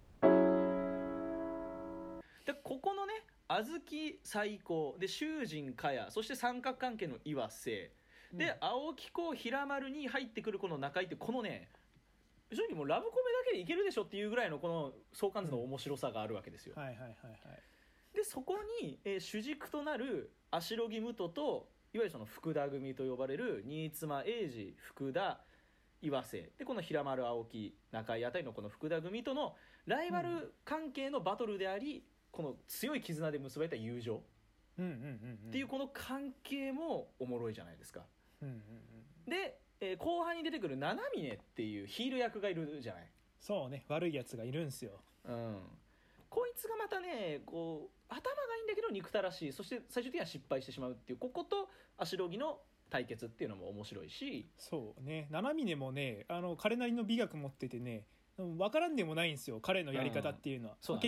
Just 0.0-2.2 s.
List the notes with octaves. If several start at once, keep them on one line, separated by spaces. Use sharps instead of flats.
F#3 C#4 E4 G#4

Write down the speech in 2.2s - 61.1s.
でここのね小豆最高。で囚人茅そして三角関係の岩瀬。で、うん。青木子平丸に入ってくるこの中井ってこのね正直もうラブコメだけでいけるでしょっていうぐらいのこの相関図の面白さがあるわけですよ、はいはいはいはい。でそこに、えー主軸となる足ロギムトといわゆるその福田組と呼ばれる新妻英二福田岩瀬。でこの平丸青木中井あたりのこの福田組とのライバル関係のバトルであり、この強い絆で結ばれた友情っていうこの関係もおもろいじゃないですか。で、えー後半に出てくる七峰っていうヒール役がいるじゃない。そうね。悪いやつがいるんすよ。うん、こいつがまたねこう頭がいいんだけど憎たらしい。そして最終的には失敗してしまうっていうここと足ロギの対決っていうのも面白いし。そうね。七峰もねあの彼なりの美学持っててね分からんでもないんですよ彼のやり方っていうのは、そうだね。